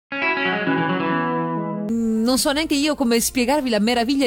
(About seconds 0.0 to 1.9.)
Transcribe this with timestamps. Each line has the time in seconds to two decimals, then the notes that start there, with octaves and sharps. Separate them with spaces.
0.12 C#4
0.22 E4 F#4
0.37 C#4
0.45 F#3
0.52 G#3
0.67 E3 C#4
0.78 E3
0.89 F#3
1.00 E3
1.11 B3
1.57 G#3